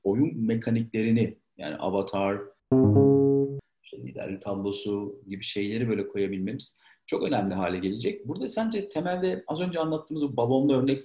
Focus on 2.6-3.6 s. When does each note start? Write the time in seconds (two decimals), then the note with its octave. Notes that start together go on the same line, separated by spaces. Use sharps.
2.72 C3
2.84 G#2
2.96 C#3